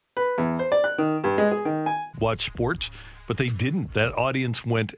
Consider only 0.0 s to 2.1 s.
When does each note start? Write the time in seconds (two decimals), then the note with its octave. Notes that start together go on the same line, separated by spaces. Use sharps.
0.17 B4
0.38 E2
0.59 C5
0.72 D5
0.84 F#6
0.98 D#3
1.24 G2
1.38 G#3
1.51 G#4
1.65 D#3
1.86 G#5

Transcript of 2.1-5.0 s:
watch sports, but they didn't. That audience went